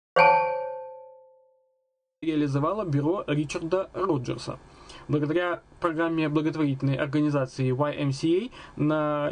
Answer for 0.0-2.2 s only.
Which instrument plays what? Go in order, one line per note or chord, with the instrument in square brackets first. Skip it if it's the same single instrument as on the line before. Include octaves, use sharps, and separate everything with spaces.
[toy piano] C5 C#5 G#5 A5